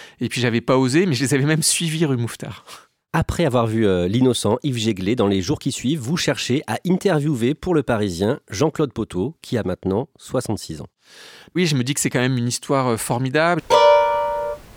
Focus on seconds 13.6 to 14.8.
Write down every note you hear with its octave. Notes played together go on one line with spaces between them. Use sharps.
A#4 B4 C#5 D5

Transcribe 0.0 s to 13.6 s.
Et puis j'avais pas osé, mais je les avais même suivis rue Mouffetard. Après avoir vu euh, l'innocent Yves Jéglet dans les jours qui suivent, vous cherchez à interviewer pour le Parisien Jean-Claude Poteau, qui a maintenant 66 ans. Oui, je me dis que c'est quand même une histoire euh, formidable.